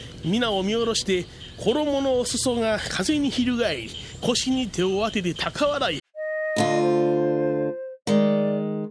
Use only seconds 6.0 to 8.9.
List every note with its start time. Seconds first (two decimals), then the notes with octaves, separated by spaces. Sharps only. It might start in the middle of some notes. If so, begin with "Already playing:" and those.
6.15 D#5
6.56 D2 D3 F4
6.82 C5
8.07 D#3 G#3 D5